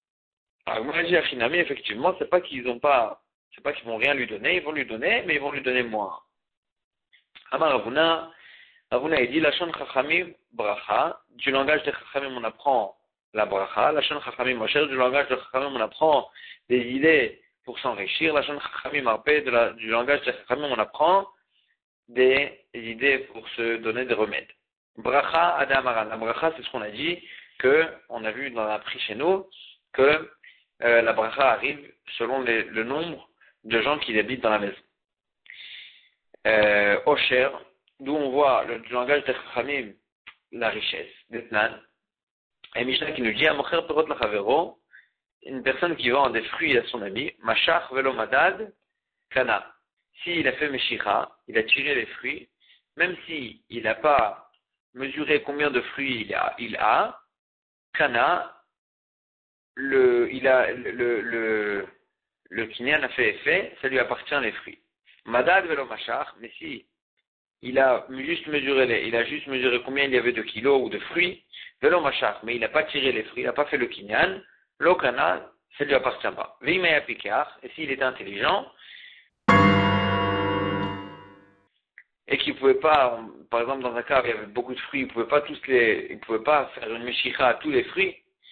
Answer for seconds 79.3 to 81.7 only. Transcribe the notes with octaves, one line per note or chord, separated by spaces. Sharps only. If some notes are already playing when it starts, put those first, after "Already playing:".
G#1 G2 C#6 G#6 C7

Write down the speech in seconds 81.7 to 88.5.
et qu'il pouvait pas, par exemple dans un cas où il y avait beaucoup de fruits, il pouvait pas tous les, il pouvait pas faire une meshicha à tous les fruits,